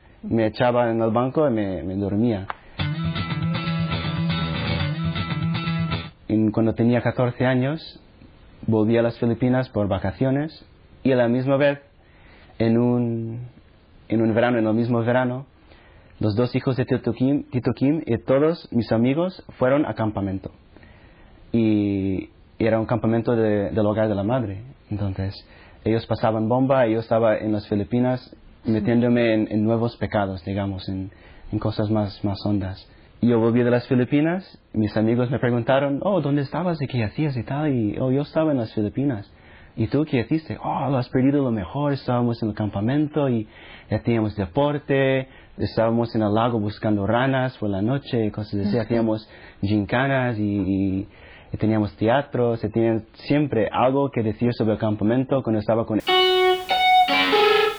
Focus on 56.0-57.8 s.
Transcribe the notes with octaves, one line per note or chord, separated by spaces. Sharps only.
F#4
F#5
C#4 A#4
G#4 A4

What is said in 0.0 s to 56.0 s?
Me echaba en el banco y me, me dormía. Y cuando tenía 14 años, volví a las Filipinas por vacaciones y a la misma vez en un, en un verano, en el mismo verano, los dos hijos de Tito Kim, y todos mis amigos fueron a campamento. Y, era un campamento del hogar de la madre. Entonces, ellos pasaban bomba, yo estaba en las Filipinas metiéndome en, en nuevos pecados, digamos, en, en cosas más, más hondas. Yo volví de las Filipinas, mis amigos me preguntaron, oh, ¿dónde estabas y qué hacías y tal? Y, oh, yo estaba en las Filipinas. ¿Y tú qué hiciste? Oh, lo has perdido lo mejor, estábamos en el campamento y ya teníamos deporte, estábamos en el lago buscando ranas por la noche, cosas así, hacíamos gincanas y, y, y teníamos teatros, y tenían siempre algo que decir sobre el campamento cuando estaba con